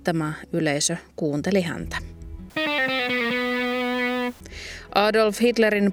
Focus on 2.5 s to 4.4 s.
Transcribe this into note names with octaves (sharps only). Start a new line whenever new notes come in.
D#4
D4
C4
C4
B3
B3
A#3
B3